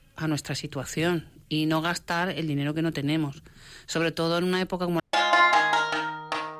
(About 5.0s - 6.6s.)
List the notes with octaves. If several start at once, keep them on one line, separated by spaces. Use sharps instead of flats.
G#3 F4
F4
D#3 G#4
A#4
D#3
D#3